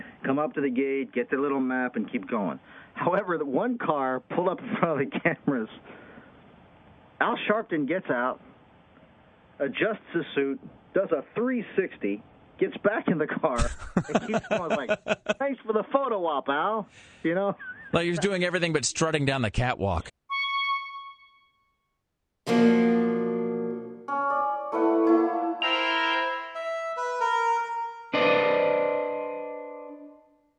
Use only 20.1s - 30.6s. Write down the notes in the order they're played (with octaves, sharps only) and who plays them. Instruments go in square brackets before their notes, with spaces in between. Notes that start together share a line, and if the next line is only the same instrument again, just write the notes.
[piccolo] C#6
[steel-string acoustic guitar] B2 F3 F#3 A#3 D4
[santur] C#4
D5
A3 E4 B4 F#5
A#3 E4 A5
[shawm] E4 [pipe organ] A#4 C5 G5 [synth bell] F7
[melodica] E5
B4
A#4
[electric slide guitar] D4 B4 C5 D5 D#5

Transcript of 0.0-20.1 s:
come up to the gate, get their little map, and keep going. However, the one car pulled up in front of the cameras. Al Sharpton gets out, adjusts his suit, does a 360, gets back in the car, and keeps going like, "Thanks for the photo op, Al." You know. Like he was doing everything but strutting down the catwalk.